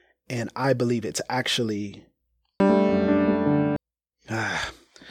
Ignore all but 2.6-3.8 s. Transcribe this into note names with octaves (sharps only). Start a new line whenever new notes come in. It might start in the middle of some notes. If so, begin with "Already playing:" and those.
Already playing: G3 D4
A3
F#2
D4
A3
D3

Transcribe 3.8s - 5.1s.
ah,